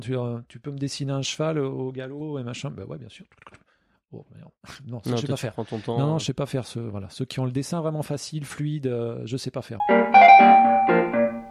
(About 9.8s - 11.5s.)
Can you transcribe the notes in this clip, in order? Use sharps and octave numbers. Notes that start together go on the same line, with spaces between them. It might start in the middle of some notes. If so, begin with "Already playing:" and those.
Already playing: G#5
G3 A#3
G#2 G5
F5
G5
G3 A#3
A#2
F3 A#3
A#2